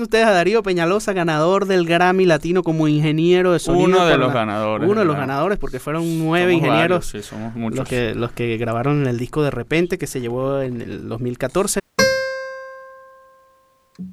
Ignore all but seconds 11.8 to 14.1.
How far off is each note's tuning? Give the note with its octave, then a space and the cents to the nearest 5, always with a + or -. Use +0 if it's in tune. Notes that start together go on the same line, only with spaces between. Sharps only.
C5 +15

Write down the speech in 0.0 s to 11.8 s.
ustedes a Darío Peñalosa, ganador del Grammy Latino como ingeniero de sonido. Uno de los la- ganadores. Uno de los ganadores, porque fueron nueve Somos ingenieros varios, sí, somos muchos. los que, los que grabaron el disco de repente, que se llevó en el 2014